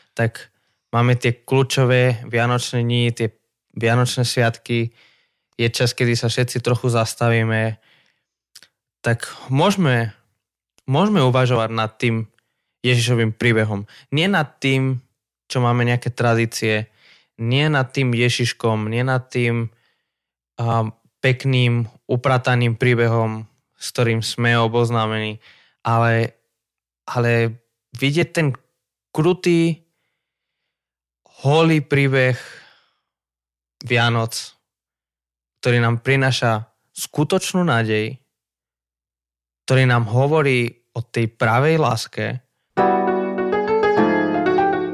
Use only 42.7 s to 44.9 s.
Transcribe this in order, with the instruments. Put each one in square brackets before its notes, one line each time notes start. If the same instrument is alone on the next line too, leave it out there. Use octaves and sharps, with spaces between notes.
[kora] G3 B3 E4 [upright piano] F#4
[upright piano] F#4
F#4
G#4
A4
G#4
[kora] G#2 F3 A3
[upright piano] F4
F#4
G4
F#4